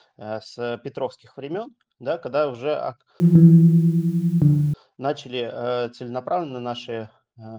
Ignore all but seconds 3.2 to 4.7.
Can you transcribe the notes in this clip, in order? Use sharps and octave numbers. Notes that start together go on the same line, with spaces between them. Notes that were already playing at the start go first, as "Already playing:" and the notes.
Already playing: E3 F3
E3
D3